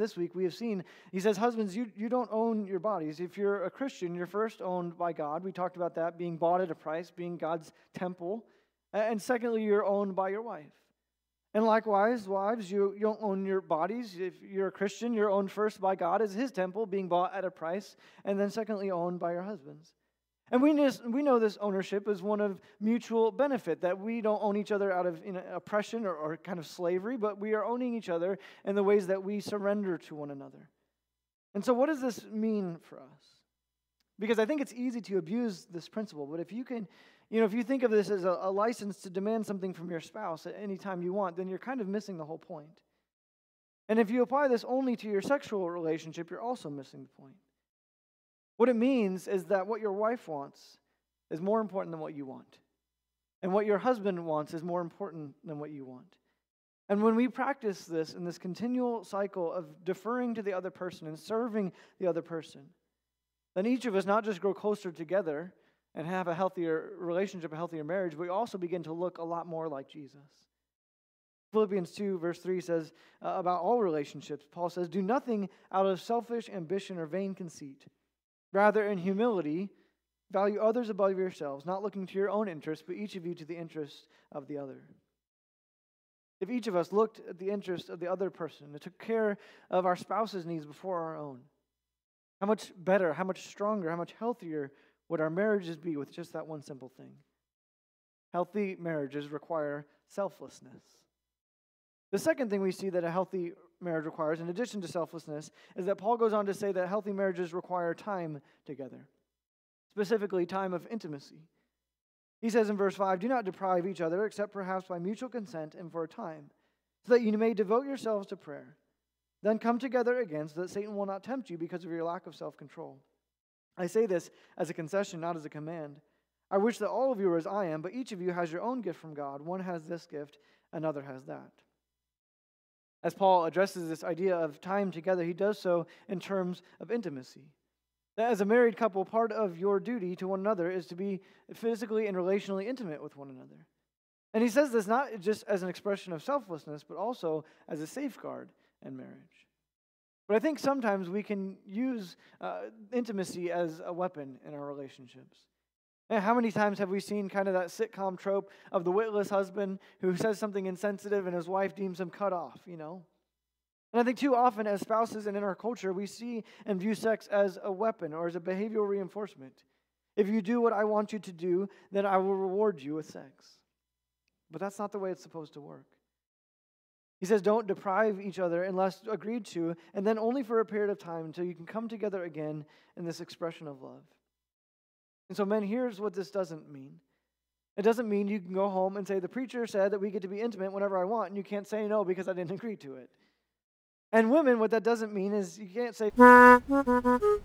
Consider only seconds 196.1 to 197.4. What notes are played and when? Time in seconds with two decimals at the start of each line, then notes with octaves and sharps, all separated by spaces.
196.18 B3
196.68 C#4
196.86 B3
197.04 B3
197.21 G#4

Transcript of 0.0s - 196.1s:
this week we have seen, he says, Husbands, you, you don't own your bodies. If you're a Christian, you're first owned by God. We talked about that being bought at a price, being God's temple. And secondly, you're owned by your wife. And likewise, wives, you, you don't own your bodies. If you're a Christian, you're owned first by God as his temple, being bought at a price, and then secondly, owned by your husbands. And we, just, we know this ownership is one of mutual benefit, that we don't own each other out of you know, oppression or, or kind of slavery, but we are owning each other in the ways that we surrender to one another. And so, what does this mean for us? Because I think it's easy to abuse this principle, but if you can, you know, if you think of this as a, a license to demand something from your spouse at any time you want, then you're kind of missing the whole point. And if you apply this only to your sexual relationship, you're also missing the point. What it means is that what your wife wants is more important than what you want. And what your husband wants is more important than what you want. And when we practice this in this continual cycle of deferring to the other person and serving the other person, then each of us not just grow closer together and have a healthier relationship, a healthier marriage, but we also begin to look a lot more like Jesus. Philippians 2, verse 3 says uh, about all relationships, Paul says, Do nothing out of selfish ambition or vain conceit. Rather, in humility, Value others above yourselves, not looking to your own interests, but each of you to the interest of the other. If each of us looked at the interest of the other person and took care of our spouse's needs before our own, how much better, how much stronger, how much healthier would our marriages be with just that one simple thing? Healthy marriages require selflessness. The second thing we see that a healthy marriage requires, in addition to selflessness, is that Paul goes on to say that healthy marriages require time together specifically time of intimacy. He says in verse 5 Do not deprive each other, except perhaps by mutual consent and for a time, so that you may devote yourselves to prayer. Then come together again, so that Satan will not tempt you because of your lack of self control. I say this as a concession, not as a command. I wish that all of you were as I am, but each of you has your own gift from God. One has this gift, another has that. As Paul addresses this idea of time together, he does so in terms of intimacy. That as a married couple, part of your duty to one another is to be physically and relationally intimate with one another. And he says this not just as an expression of selflessness, but also as a safeguard in marriage. But I think sometimes we can use uh, intimacy as a weapon in our relationships. And how many times have we seen kind of that sitcom trope of the witless husband who says something insensitive and his wife deems him cut off, you know? And I think too often, as spouses and in our culture, we see and view sex as a weapon or as a behavioral reinforcement. If you do what I want you to do, then I will reward you with sex. But that's not the way it's supposed to work. He says, don't deprive each other unless agreed to, and then only for a period of time until you can come together again in this expression of love. And so, men, here's what this doesn't mean. It doesn't mean you can go home and say, the preacher said that we get to be intimate whenever I want, and you can't say no because I didn't agree to it. And women, what that doesn't mean is you can't say,